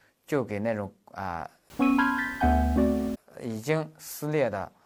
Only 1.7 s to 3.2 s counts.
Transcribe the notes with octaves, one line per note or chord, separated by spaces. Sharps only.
B3 C#4 C#6 E6 D#7
A5 B5 C6 F6 G6 G#6
G6 A6 B6
D2 B3 E5 F#5 G#5 G6
A3 C4 F#4 D5